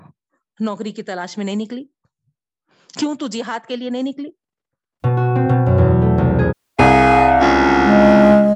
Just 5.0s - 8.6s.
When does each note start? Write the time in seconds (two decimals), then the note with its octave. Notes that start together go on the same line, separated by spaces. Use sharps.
5.04 B2
5.17 F#4
5.35 C4
5.49 B2
5.66 F#2
5.78 E2
6.02 A3
6.18 C2
6.39 G#4
6.79 C2 G#4 F5
7.40 C#2
7.85 G#3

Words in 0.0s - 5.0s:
نوکری کی تلاش میں نہیں نکلی؟ کیوں تو جہاد کے لیے نہیں نکلی؟